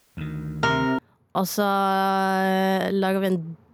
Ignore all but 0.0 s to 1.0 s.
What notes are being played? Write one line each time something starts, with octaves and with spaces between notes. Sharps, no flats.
D2 D#3
C3 A#4